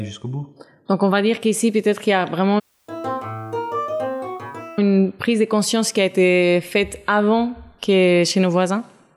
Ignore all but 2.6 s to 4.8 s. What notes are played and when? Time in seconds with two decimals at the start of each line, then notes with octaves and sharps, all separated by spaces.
2.88 E4
3.04 C4
3.21 A2
3.53 A#4
3.72 D5
3.88 D#5
4.00 C4
4.22 F#4
4.40 C#3
4.54 E4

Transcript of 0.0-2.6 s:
jusqu'au bout. Donc on va dire qu'ici peut-être qu'il y a vraiment